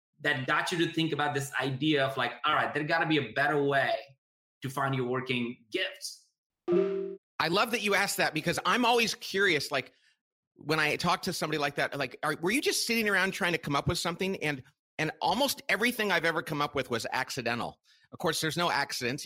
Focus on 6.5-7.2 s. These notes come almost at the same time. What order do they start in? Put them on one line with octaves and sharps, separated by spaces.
F4 F#3 G4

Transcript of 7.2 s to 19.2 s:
i love that you asked that because i'm always curious like when i talk to somebody like that like are, were you just sitting around trying to come up with something and And almost everything I've ever come up with was accidental. Of course, there's no accidents.